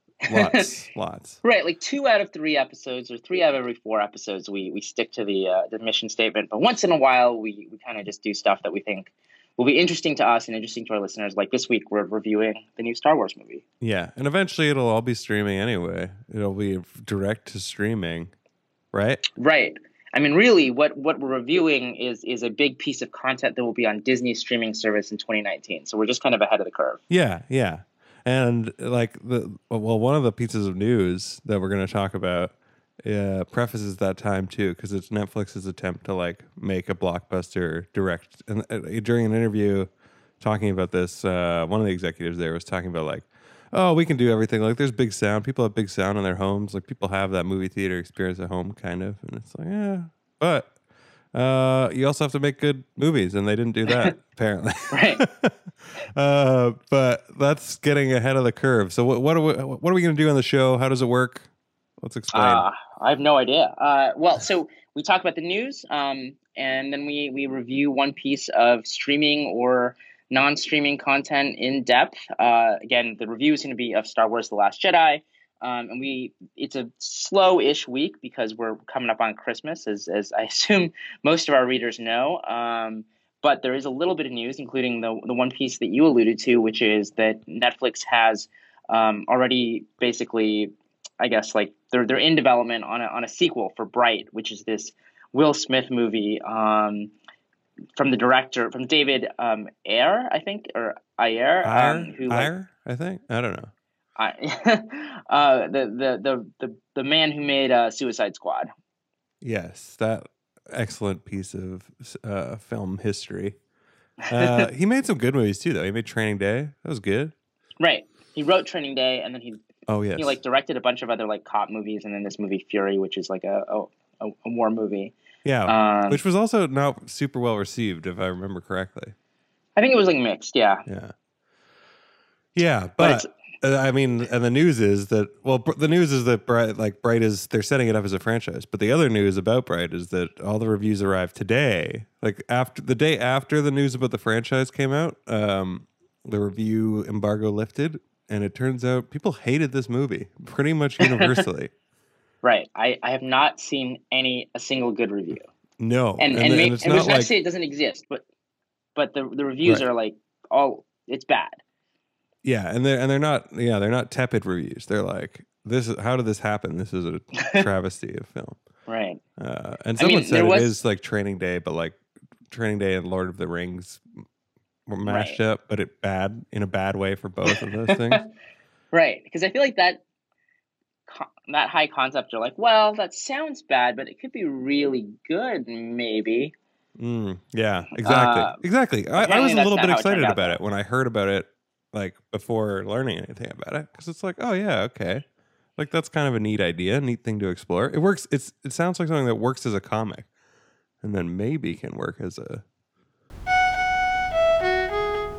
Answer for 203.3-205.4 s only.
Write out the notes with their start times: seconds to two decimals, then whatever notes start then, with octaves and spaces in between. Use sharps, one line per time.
203.48 F#5
203.76 F#5
204.34 E5
204.63 F#4
204.91 G#4